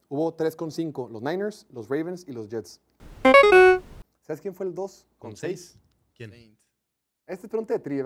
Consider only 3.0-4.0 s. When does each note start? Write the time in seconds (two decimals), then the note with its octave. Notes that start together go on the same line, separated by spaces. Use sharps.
3.25 C4
3.34 C#5
3.43 G#4
3.52 F#4